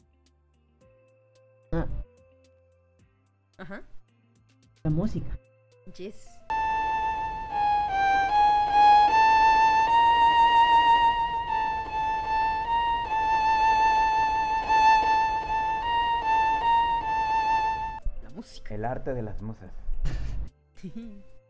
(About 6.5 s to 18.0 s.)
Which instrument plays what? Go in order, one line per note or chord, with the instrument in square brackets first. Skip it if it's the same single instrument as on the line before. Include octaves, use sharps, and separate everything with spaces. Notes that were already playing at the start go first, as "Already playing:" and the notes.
Already playing: [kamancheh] A5
G#5
G5
G#5
G#5
A5
A#5
A5
A5
A5
A#5
A5
A5
A5
A5
A#5
A5
A#5
A5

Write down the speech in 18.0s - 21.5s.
La música. El arte de las musas.